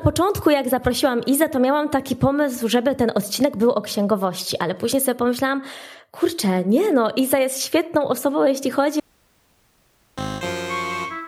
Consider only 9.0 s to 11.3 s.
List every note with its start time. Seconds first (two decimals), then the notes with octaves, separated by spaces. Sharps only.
10.18 G#1 C4
10.41 F#2 F3 C5
10.70 C#6
11.10 E4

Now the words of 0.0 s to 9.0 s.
początku, jak zaprosiłam Izę, to miałam taki pomysł, żeby ten odcinek był o księgowości, ale później sobie pomyślałam, kurczę, nie no, Iza jest świetną osobą, jeśli chodzi